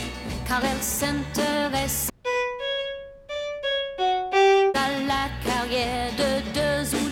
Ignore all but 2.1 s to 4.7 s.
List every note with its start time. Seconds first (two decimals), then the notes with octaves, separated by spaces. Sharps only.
2.25 B4
2.60 C#5
3.29 D5
3.63 C#5
3.98 F#4
4.33 G4